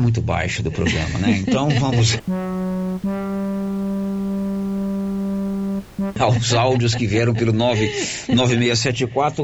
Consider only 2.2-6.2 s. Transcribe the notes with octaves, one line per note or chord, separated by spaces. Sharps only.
F#3
G3
G3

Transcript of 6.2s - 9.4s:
aos áudios que vieram pelo 99674